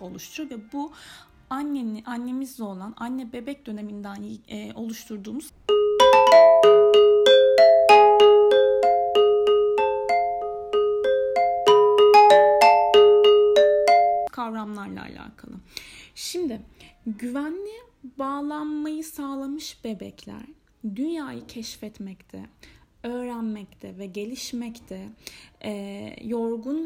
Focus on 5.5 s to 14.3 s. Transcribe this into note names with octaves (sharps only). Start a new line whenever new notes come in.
G#4
C5 B5
A5
B5
E5
G#4
G#4
C5
E5
G#4 G#5
G#4
C5
F5
G#4
G#4
C5 A5
F5
G#4
G#4
C5
F5
G#4 B5
G#4
G#5
D5
F5 A5
G#4
G#4
D5
F5